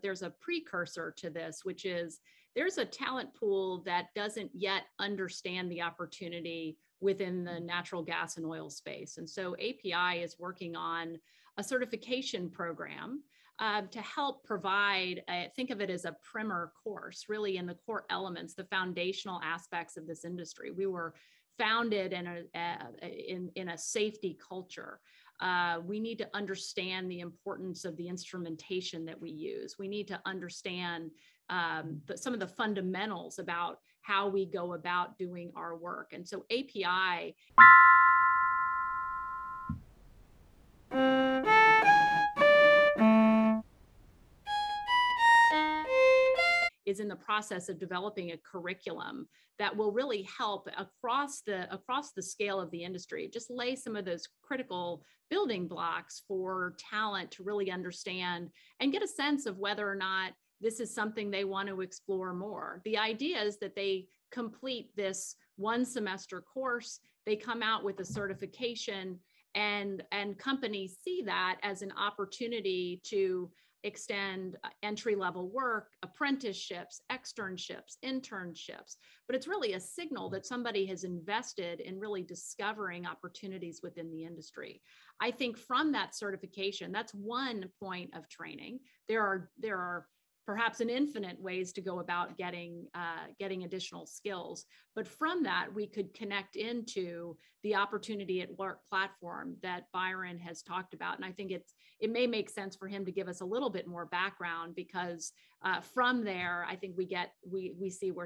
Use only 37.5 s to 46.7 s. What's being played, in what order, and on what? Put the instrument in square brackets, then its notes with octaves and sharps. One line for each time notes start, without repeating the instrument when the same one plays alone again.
[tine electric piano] C6 E6 F6 A6 B6
[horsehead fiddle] C4
A4
G#5
D5
A3
[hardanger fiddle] G#5
B5
A#5
D#4
C5
F5